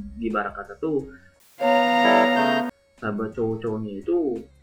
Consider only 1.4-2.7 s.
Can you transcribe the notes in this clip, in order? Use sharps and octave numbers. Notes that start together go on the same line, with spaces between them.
B3 C#5 F5 A#5
G3 E4 A4
C#3 A3 G6